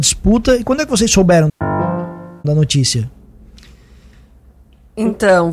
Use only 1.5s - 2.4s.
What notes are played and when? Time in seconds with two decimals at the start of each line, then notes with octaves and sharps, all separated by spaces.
1.61 G1
1.79 F3